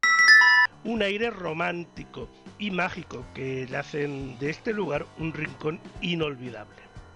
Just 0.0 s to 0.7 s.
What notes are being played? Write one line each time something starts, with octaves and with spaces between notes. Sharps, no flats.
E6 B6
B6
A6
B5